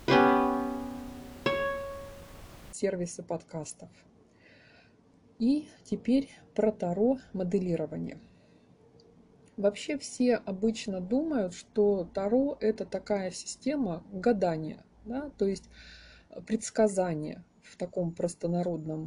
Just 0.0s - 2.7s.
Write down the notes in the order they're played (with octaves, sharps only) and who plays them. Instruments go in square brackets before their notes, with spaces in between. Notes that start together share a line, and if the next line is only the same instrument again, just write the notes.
[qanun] B3 C#4 G4 B4
C#5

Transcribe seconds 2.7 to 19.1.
сервисы подкастов. И теперь про Таро моделирование. Вообще все обычно думают, что Таро это такая система гадания, да, то есть предсказания в таком простонародном